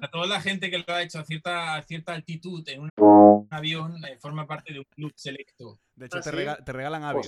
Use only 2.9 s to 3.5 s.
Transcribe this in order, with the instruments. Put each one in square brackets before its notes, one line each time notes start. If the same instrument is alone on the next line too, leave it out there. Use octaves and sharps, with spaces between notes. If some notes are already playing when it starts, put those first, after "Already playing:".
[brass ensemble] G#2